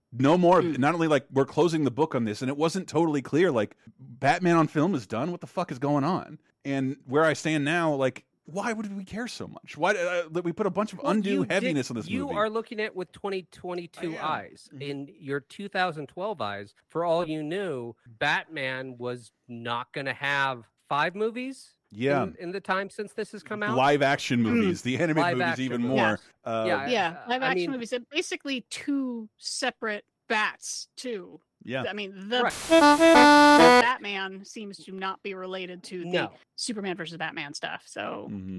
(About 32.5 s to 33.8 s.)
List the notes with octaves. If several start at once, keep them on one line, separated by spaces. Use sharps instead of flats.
E4
D4
E4
B3 D4
E3 B3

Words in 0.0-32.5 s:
No more. Hmm. Not only like we're closing the book on this, and it wasn't totally clear. Like Batman on film is done. What the fuck is going on? And where I stand now, like, why would we care so much? Why uh, we put a bunch of Well, undue you did- heaviness on this you movie? You are looking at it with 2022 eyes. Mm-hmm. In your 2012 eyes, for all you knew, Batman was not going to have five movies. Yeah. in, in the time since this has come out, live action movies, the animated Live movies, even movies. more. Yes. Uh, Yeah, yeah, live I action mean- movies. And basically two separate bats too. Yeah. I mean, the Right.